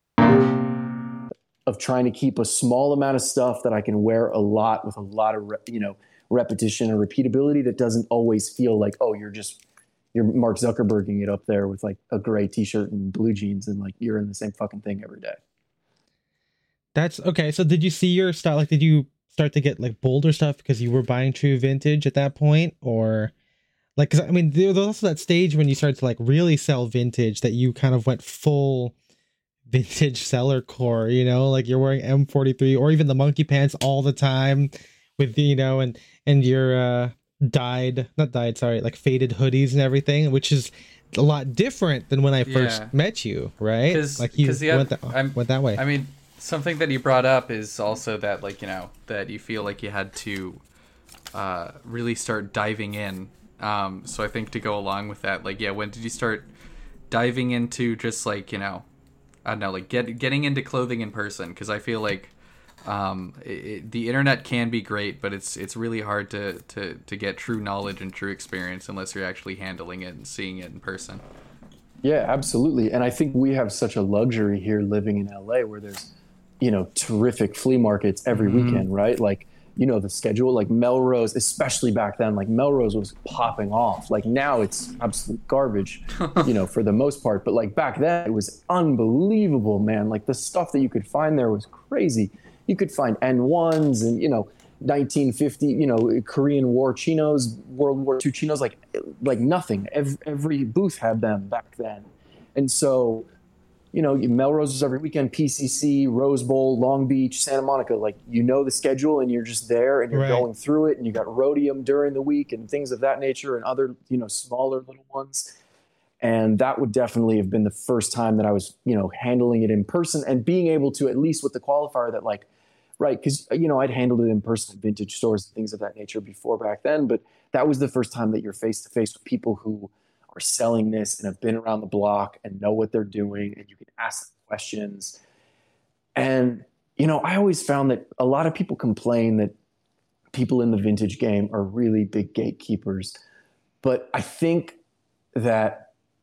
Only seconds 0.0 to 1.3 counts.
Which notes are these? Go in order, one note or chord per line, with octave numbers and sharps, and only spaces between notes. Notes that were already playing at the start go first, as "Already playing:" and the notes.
A#2
C3